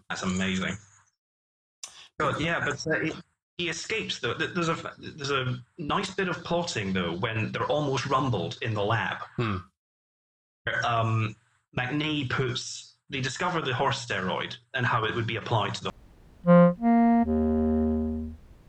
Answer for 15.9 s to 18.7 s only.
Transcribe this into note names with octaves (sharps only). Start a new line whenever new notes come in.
F3
A#3
D#2